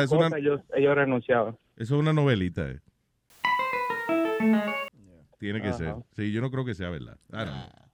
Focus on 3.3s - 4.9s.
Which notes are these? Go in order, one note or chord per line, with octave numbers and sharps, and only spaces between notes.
B5
C5
B4
A#4
E4
A4
A3
G#3
C#5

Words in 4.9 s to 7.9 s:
Tiene que Ajá. ser. Sí, yo no creo que sea verdad.